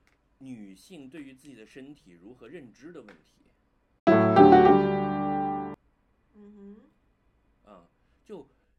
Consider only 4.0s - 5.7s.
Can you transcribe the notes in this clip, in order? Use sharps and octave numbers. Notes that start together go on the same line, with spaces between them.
A2 F#3 E4
D2 D3 F#3 G4
F#4
D3 G3 G4